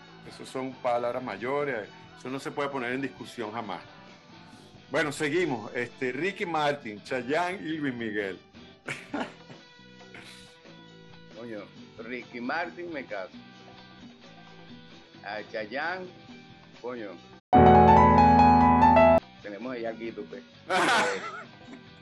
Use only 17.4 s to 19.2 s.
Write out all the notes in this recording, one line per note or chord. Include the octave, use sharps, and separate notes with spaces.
E2 B2 A3 F#5
F#5
G#5
A5
B5
G#5
G#5
B5
A5
E5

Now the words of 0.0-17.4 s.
eso son palabras mayores. Eso no se puede poner en discusión jamás. Bueno, seguimos. Este, Ricky Martin, Chayanne y Luis Miguel. Coño, Ricky Martin me caso. A Chayanne, coño,